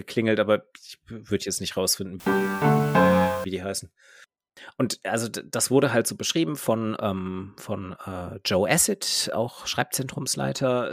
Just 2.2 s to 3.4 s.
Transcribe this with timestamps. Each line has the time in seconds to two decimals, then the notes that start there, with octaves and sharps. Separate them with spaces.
2.26 G2 G4
2.62 D3 A3 A4
2.95 F#2 C5